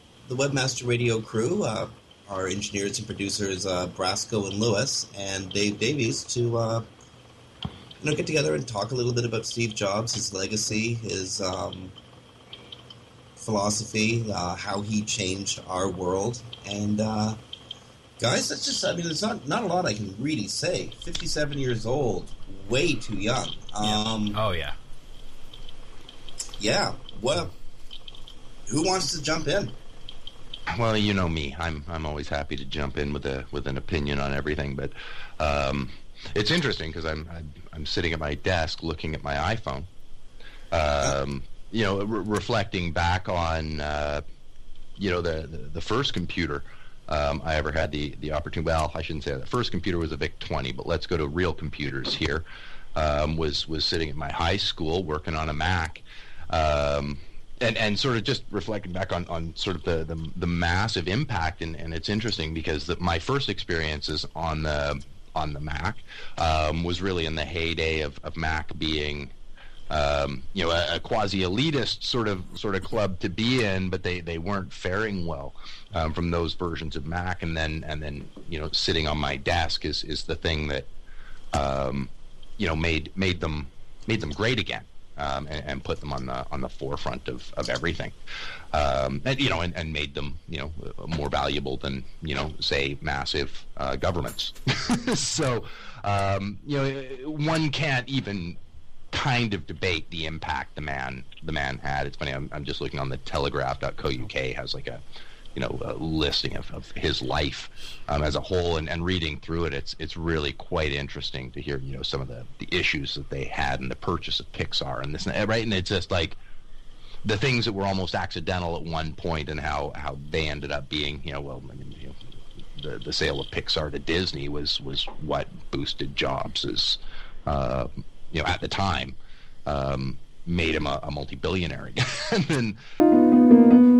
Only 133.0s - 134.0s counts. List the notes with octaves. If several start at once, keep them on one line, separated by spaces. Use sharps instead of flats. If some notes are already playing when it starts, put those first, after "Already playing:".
Already playing: D#4 F4
B3
B3
A#3
B3